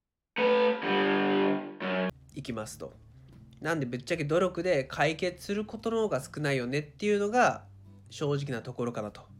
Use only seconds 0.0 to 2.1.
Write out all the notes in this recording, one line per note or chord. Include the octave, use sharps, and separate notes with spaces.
A3 B4
D3 G3
F#2